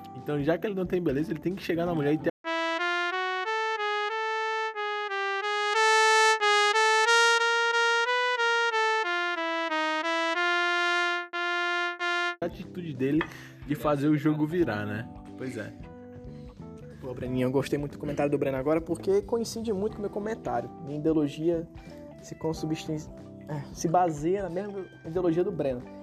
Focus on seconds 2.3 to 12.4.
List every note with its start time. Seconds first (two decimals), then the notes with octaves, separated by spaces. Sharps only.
2.46 E4
2.79 F4
3.12 F#4
3.46 A4
3.78 G#4
4.10 A4
4.76 G#4
5.09 G4
5.42 G#4
5.75 A4
6.42 G#4
6.74 A4
7.07 A#4
7.40 A#4
7.73 A#4
8.06 B4
8.38 A#4
8.72 A4
9.04 F4
9.37 E4
9.70 D#4
10.04 E4
10.36 F4
11.35 F4
12.00 F4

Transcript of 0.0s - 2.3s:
Então, já que ele não tem beleza, ele tem que chegar na mulher e ter